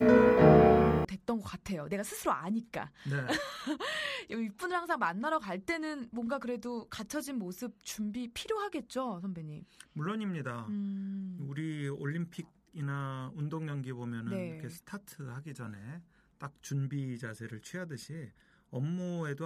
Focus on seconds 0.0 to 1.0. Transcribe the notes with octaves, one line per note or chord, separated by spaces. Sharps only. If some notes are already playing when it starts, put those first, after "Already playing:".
Already playing: B1 B2 A3
B4
D#2 D#3 F#3 A3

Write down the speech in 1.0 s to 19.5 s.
됐던 것 같아요. 내가 스스로 아니까. 네. 윗분을 항상 만나러 갈 때는 뭔가 그래도 갖춰진 모습 준비 필요하겠죠, 선배님. 물론입니다. 음. 우리 올림픽이나 운동 경기 보면은 네. 이렇게 스타트 하기 전에 딱 준비 자세를 취하듯이 업무에도